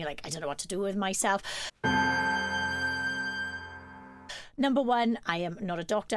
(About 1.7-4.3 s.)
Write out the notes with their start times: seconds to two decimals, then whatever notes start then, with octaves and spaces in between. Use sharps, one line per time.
1.84 C2 F2 G6